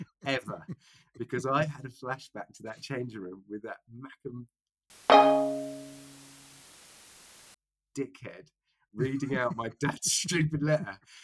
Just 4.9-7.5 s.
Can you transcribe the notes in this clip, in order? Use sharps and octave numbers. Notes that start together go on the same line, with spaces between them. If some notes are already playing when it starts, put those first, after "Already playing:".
C#3 D#5 G#5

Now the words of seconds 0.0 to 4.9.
ever because I had a flashback to that changing room with that Mackem